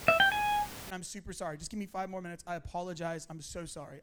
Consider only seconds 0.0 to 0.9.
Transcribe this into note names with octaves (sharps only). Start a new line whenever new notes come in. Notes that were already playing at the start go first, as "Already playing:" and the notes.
E5
G5
G#5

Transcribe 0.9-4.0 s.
I'm super sorry. Just give me five more minutes. I apologize. I'm so sorry.